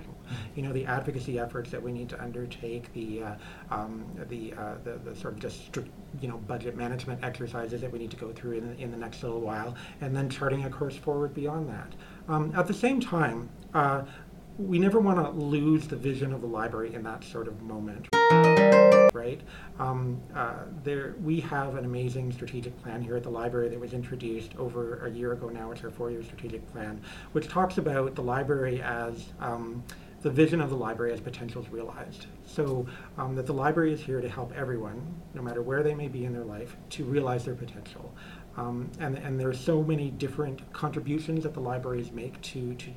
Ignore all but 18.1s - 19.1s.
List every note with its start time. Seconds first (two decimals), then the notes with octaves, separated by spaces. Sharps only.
18.13 A#4
18.30 E3
18.44 D#5
18.57 G3
18.72 C5
18.92 D5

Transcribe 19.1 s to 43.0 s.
right? Um, uh, there, we have an amazing strategic plan here at the library that was introduced over a year ago now. It's our four-year strategic plan, which talks about the library as um, the vision of the library as potentials realized. So um, that the library is here to help everyone, no matter where they may be in their life, to realize their potential. Um, and, and there are so many different contributions that the libraries make to, to,